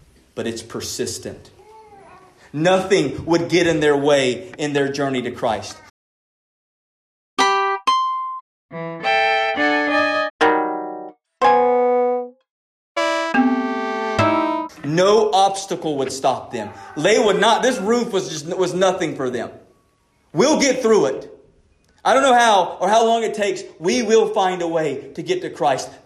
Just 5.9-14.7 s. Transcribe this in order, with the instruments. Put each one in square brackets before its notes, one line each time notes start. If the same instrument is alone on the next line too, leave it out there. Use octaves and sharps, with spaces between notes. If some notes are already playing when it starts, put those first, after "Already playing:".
[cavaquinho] G4 B5
C6
[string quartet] E3
A4 E5 G5
D4 A4 F#5 G#5
D5 D#5 G#5
[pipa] D#3 F#3 G3
[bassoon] B3 [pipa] C5 G#5
[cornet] E4 [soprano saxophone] D5
[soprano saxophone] A3 [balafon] B3 C4 [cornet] G4
[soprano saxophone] D#4 [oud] E4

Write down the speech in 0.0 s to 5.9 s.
but it's persistent. Nothing would get in their way in their journey to Christ.